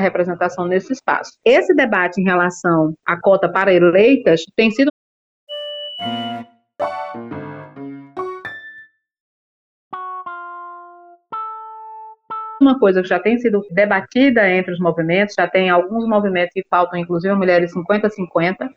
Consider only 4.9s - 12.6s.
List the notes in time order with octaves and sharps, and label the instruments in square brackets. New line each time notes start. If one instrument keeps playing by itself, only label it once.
[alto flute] D5 [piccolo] F#7
[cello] A#2 B3 [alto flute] F5
[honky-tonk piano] D5 E5 F#5 A5 C#6
A#2
G#1 D3
C#3
F#4 C#6
A6
[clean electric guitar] F#4
F4
A4
A4